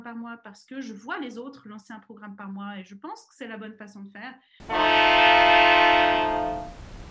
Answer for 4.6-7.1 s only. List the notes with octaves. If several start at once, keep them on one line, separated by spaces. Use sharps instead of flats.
F3 A3 D#4 F4